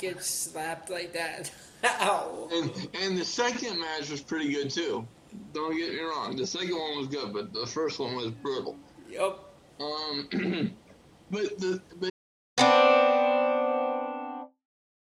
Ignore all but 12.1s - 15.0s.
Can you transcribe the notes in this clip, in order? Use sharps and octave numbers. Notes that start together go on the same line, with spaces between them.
B3 C4 D4